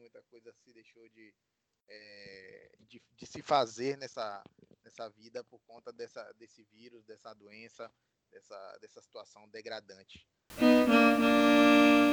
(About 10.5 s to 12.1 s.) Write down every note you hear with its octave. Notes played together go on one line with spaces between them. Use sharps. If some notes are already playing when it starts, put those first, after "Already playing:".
B3 D#4
A#3 D4
A#3 D4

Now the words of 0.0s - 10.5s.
muita coisa se deixou de, é, de, de, se fazer nessa, nessa vida por conta dessa, desse vírus, dessa doença, dessa, dessa situação degradante.